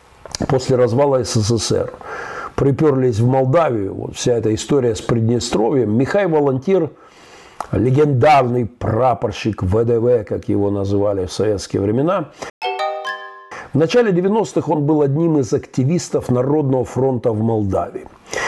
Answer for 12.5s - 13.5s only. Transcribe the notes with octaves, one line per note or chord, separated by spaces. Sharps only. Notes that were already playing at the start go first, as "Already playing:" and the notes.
G4 B4 F#5 A5
D#5 G5 D#6
C6 G#6 A6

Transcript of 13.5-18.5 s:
в начале 90-х он был одним из активистов Народного фронта в Молдавии.